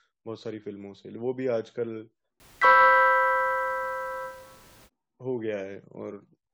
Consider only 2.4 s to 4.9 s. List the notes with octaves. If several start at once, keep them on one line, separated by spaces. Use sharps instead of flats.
C5 B5 C#6 E6 G6 B6